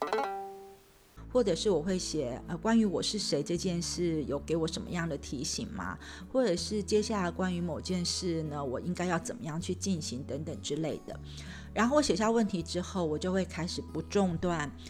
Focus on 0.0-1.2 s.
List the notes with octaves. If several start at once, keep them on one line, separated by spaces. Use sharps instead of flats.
D3
F#3
A3
C#4
G3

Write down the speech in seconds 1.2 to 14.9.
或者是我会写，呃，关于我是谁这件事有给我什么样的提醒吗？或者是接下来关于某件事呢，我应该要怎么样去进行等等之类的。然后我写下问题之后，我就会开始不中断、